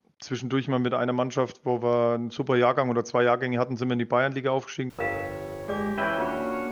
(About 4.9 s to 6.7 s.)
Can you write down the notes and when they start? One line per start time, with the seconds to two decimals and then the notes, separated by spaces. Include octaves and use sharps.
4.99 G1 F2 A#4 C#5 F5 A5
5.68 G#3 G4 G#4 D5 D6
5.98 F2 E3 C#4 E4 B4 E5 G5
6.18 A#3 C#4 D4 F4 F#4 C#5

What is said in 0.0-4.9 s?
zwischendurch mal mit einer Mannschaft, wo wir einen super Jahrgang oder zwei Jahrgänge hatten, sind wir in die Bayernliga aufgestiegen.